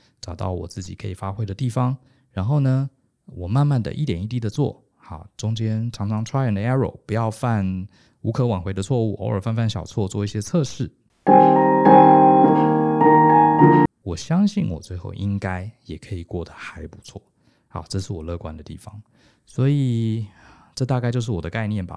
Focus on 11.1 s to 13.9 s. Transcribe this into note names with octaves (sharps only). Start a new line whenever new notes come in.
D#3 G3 C4 G#5
A#5
D#3 G3 C4 G#5
D#3 A#3
D#3 A#3 A#5
G#5
D3 F3 A#3 A#5